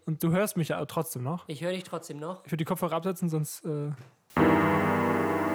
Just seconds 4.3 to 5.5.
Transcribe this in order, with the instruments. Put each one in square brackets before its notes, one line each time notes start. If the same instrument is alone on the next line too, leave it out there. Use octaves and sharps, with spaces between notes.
[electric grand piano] E2 G2 D#3 E3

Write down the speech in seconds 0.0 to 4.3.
und du hörst mich ja trotzdem noch. Ich höre dich trotzdem noch. Ich würde die Kopfhörer absetzen, sonst äh,